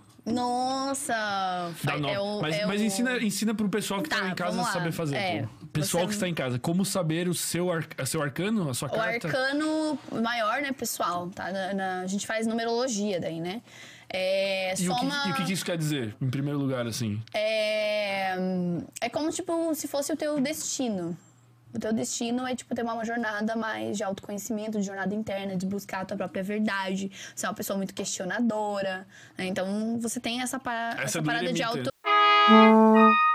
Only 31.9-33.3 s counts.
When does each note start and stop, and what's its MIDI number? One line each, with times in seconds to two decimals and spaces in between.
32.06 32.69 64
32.06 32.69 68
32.48 33.08 57
32.95 33.31 82
32.95 33.31 87